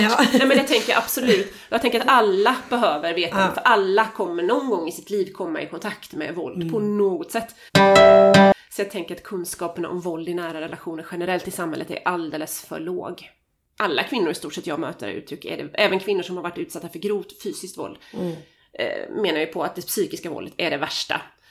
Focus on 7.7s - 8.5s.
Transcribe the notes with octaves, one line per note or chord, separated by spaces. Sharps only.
G3
E5
G3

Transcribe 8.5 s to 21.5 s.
Så jag tänker att kunskaperna om våld i nära relationer generellt i samhället är alldeles för låg alla kvinnor i stort sett jag möter uttrycker det, även kvinnor som har varit utsatta för grovt fysiskt våld, mm. eh, menar ju på att det psykiska våldet är det värsta.